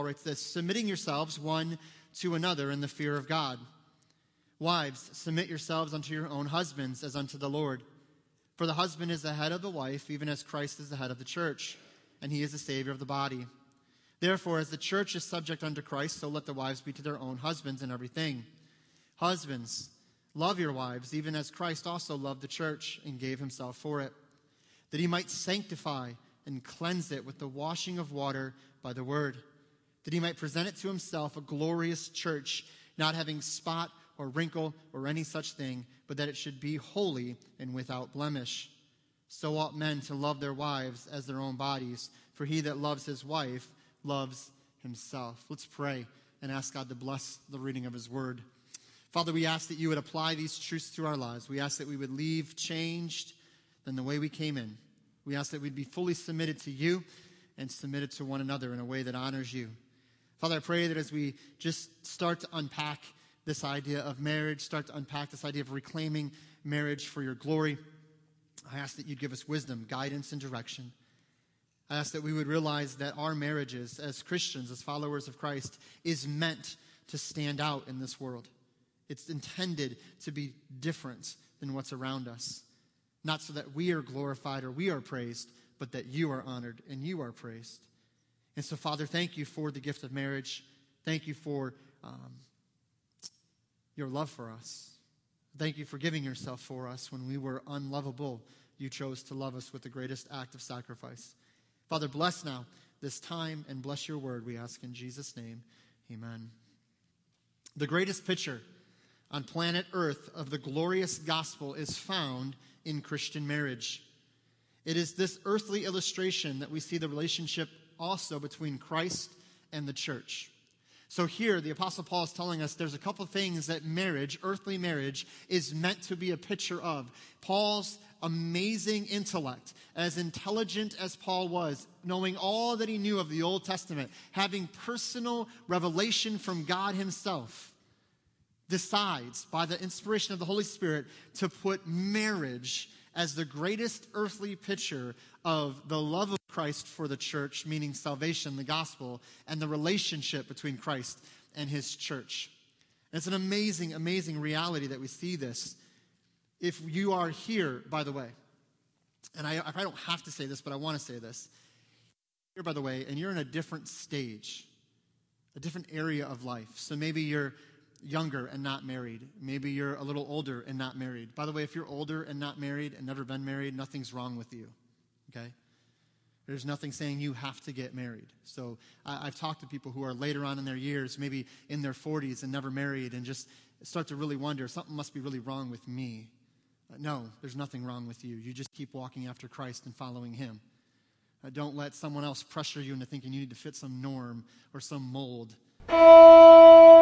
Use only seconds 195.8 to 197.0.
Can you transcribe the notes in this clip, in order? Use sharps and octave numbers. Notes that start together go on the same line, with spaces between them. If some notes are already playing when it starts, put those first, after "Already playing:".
E4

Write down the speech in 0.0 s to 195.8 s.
writes this Submitting yourselves one to another in the fear of God. Wives, submit yourselves unto your own husbands as unto the Lord. For the husband is the head of the wife, even as Christ is the head of the church, and he is the Savior of the body. Therefore, as the church is subject unto Christ, so let the wives be to their own husbands in everything. Husbands, love your wives, even as Christ also loved the church and gave himself for it, that he might sanctify and cleanse it with the washing of water by the word, that he might present it to himself a glorious church, not having spot or wrinkle or any such thing, but that it should be holy and without blemish. So ought men to love their wives as their own bodies, for he that loves his wife loves himself. Let's pray and ask God to bless the reading of his word. Father, we ask that you would apply these truths to our lives. We ask that we would leave changed than the way we came in. We ask that we'd be fully submitted to you and submitted to one another in a way that honors you. Father, I pray that as we just start to unpack this idea of marriage, start to unpack this idea of reclaiming marriage for your glory, I ask that you'd give us wisdom, guidance, and direction. I ask that we would realize that our marriages as Christians, as followers of Christ, is meant to stand out in this world. It's intended to be different than what's around us. Not so that we are glorified or we are praised, but that you are honored and you are praised. And so, Father, thank you for the gift of marriage. Thank you for um, your love for us. Thank you for giving yourself for us when we were unlovable. You chose to love us with the greatest act of sacrifice. Father, bless now this time and bless your word, we ask in Jesus' name. Amen. The greatest picture on planet Earth of the glorious gospel is found in Christian marriage. It is this earthly illustration that we see the relationship also between Christ and the church. So here, the Apostle Paul is telling us there's a couple things that marriage, earthly marriage, is meant to be a picture of. Paul's amazing intellect, as intelligent as Paul was, knowing all that he knew of the Old Testament, having personal revelation from God himself, decides by the inspiration of the Holy Spirit to put marriage as the greatest earthly picture of the love of Christ for the church, meaning salvation, the gospel, and the relationship between Christ and his church. It's an amazing, amazing reality that we see this. If you are here, by the way, and I, I don't have to say this, but I want to say this. Here, by the way, and you're in a different stage, a different area of life. So maybe you're younger and not married. Maybe you're a little older and not married. By the way, if you're older and not married and never been married, nothing's wrong with you. Okay? There's nothing saying you have to get married. So I, have talked to people who are later on in their years, maybe in their 40s and never married, and just start to really wonder something must be really wrong with me. Uh, no, there's nothing wrong with you. You just keep walking after Christ and following Him. Uh, don't let someone else pressure you into thinking you need to fit some norm or some mold.